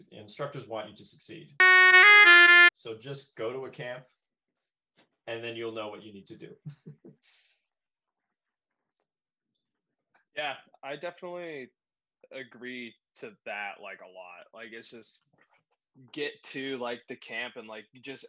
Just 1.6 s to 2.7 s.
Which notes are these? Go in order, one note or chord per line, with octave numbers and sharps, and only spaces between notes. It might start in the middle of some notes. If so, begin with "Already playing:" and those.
Already playing: F#4
F#4
G#4
F4
F4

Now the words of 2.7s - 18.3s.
So just go to a camp and then you'll know what you need to do. yeah, I definitely agree to that like a lot. Like it's just get to like the camp and like just